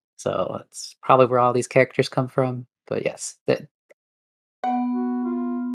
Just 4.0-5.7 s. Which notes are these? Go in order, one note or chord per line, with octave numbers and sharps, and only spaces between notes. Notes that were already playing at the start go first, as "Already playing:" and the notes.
B3 F#5
F#4
F4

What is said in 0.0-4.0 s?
So it's probably where all these characters come from. But yes, there's